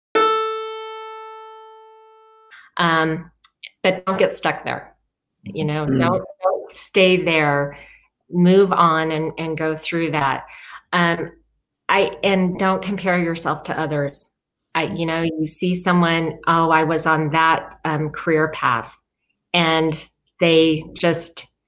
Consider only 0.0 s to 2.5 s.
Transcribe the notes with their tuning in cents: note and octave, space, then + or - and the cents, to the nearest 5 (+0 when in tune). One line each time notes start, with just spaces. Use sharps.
A4 +0